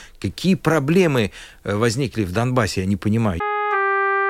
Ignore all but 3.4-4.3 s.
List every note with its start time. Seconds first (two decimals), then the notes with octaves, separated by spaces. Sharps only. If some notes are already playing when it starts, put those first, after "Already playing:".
Already playing: G#4
3.71 G4